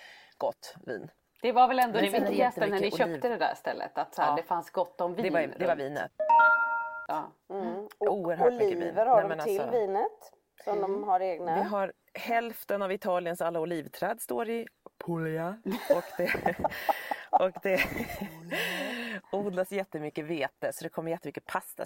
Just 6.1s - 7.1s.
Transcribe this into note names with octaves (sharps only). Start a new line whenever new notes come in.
D#5
A#5
F6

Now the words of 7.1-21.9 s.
Ja. Mm. Och Oerhört mycket vin. oliver har Nej, de till alltså- vinet som de har egna. Vi har hälften av Italiens alla olivträd står i Puglia. Och det, och det odlas jättemycket vete så det kommer jättemycket pasta.